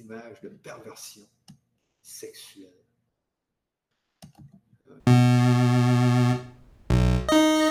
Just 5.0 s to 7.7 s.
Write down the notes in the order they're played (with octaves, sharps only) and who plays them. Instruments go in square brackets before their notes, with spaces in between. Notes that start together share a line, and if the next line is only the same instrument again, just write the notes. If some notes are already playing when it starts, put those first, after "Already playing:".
[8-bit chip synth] B2
B1
D#4 D#5